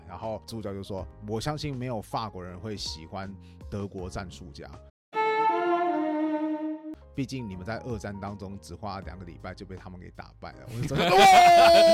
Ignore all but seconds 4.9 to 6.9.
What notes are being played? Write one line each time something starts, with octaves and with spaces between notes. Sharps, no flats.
A4
F4
D#4